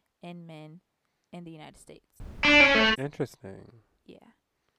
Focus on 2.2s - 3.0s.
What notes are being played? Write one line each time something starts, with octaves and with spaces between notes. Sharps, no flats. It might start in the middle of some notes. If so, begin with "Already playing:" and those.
D4
C#4
A3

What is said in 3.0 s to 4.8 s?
Interesting. Yeah.